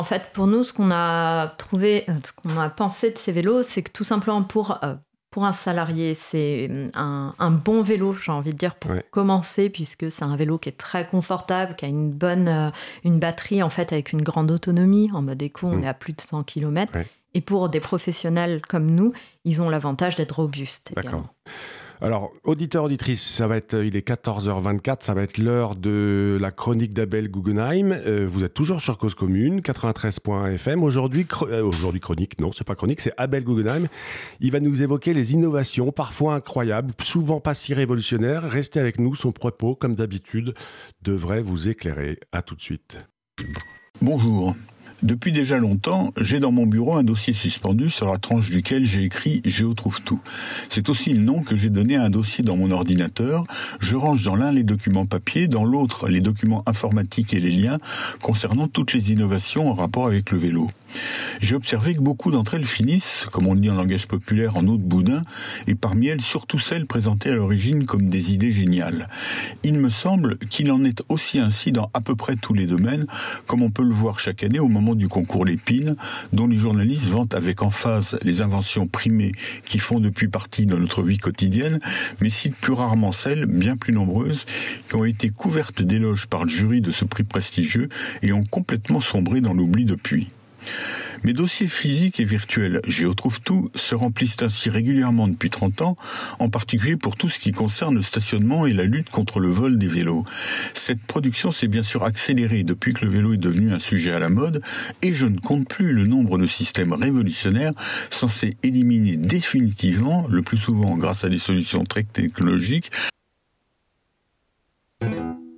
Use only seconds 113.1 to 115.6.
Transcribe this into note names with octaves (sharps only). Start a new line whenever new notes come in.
A#2
A3
E3
E2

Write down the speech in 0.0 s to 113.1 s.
En fait, pour nous, ce qu'on a trouvé, ce qu'on a pensé de ces vélos, c'est que tout simplement pour pour un salarié, c'est un, bon vélo, j'ai envie de dire, pour commencer, puisque c'est un vélo qui est très confortable, qui a une bonne euh, une batterie, en fait, avec une grande autonomie. En mode éco, on mm. est à plus de 100 km. Et pour des professionnels comme nous, ils ont l'avantage d'être robustes. D'accord. Alors, auditeur, auditrice, ça va être, il est 14h24, ça va être l'heure de la chronique d'Abel Guggenheim. Euh, vous êtes toujours sur Cause Commune, 93.fm. Aujourd'hui, euh, aujourd'hui chronique, non, c'est pas chronique, c'est Abel Guggenheim. Il va nous évoquer les innovations, parfois incroyables, souvent pas si révolutionnaires. Restez avec nous, son propos, comme d'habitude, devrait vous éclairer. À tout de suite. Bonjour. Depuis déjà longtemps, j'ai dans mon bureau un dossier suspendu sur la tranche duquel j'ai écrit Géo trouve tout. C'est aussi le nom que j'ai donné à un dossier dans mon ordinateur. Je range dans l'un les documents papier, dans l'autre les documents informatiques et les liens concernant toutes les innovations en rapport avec le vélo. J'ai observé que beaucoup d'entre elles finissent, comme on le dit en langage populaire, en eau de boudin, et parmi elles surtout celles présentées à l'origine comme des idées géniales. Il me semble qu'il en est aussi ainsi dans à peu près tous les domaines, comme on peut le voir chaque année au moment du concours Lépine, dont les journalistes vantent avec emphase les inventions primées qui font depuis partie de notre vie quotidienne, mais citent plus rarement celles, bien plus nombreuses, qui ont été couvertes d'éloges par le jury de ce prix prestigieux et ont complètement sombré dans l'oubli depuis. Mes dossiers physiques et virtuels Géotrouve tout se remplissent ainsi régulièrement depuis 30 ans, en particulier pour tout ce qui concerne le stationnement et la lutte contre le vol des vélos. Cette production s'est bien sûr accélérée depuis que le vélo est devenu un sujet à la mode, et je ne compte plus le nombre de systèmes révolutionnaires censés éliminer définitivement, le plus souvent grâce à des solutions très technologiques,